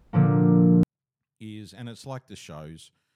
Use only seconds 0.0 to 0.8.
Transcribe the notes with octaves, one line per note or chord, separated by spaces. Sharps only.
A#2 D3 F3 A#3